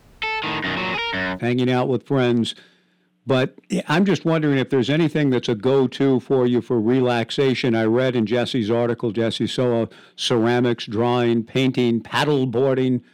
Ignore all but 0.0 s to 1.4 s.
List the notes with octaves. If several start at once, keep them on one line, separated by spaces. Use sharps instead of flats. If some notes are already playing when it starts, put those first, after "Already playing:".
A4
A2 D#3
F#2 D#3
A#2 F#3
G#4 A#4
F#2